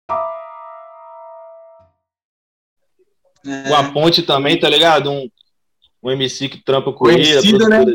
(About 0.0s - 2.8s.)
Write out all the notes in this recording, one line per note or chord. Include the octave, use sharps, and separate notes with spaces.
E5 F5 A#5 B5 D6 D#6